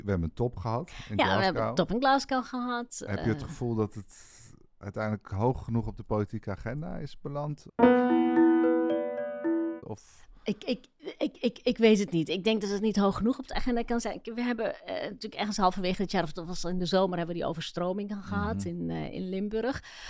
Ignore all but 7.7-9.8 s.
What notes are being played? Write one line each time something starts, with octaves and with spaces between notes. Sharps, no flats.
A#3
B3 B4
E4
E4
B4
D5
D5
E4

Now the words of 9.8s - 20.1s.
Of... Ik, ik, ik, ik, ik weet het niet. Ik denk dat het niet hoog genoeg op de agenda kan zijn. We hebben eh, natuurlijk ergens halverwege het jaar, of dat was in de zomer, hebben we die overstromingen gehad in, eh, in Limburg.